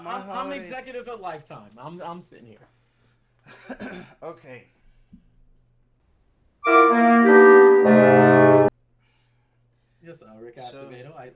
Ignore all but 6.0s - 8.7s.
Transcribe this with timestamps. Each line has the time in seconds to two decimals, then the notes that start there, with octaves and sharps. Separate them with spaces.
6.65 E4 F4 A#4 F#5 D6
6.90 A#3
7.25 B3 D4 D#4 G4
7.84 G#2 C3 A3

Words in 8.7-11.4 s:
Yes, uh, Rick So- Acevedo. I,